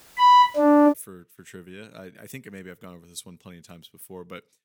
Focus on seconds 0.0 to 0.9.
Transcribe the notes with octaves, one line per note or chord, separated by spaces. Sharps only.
B5
D4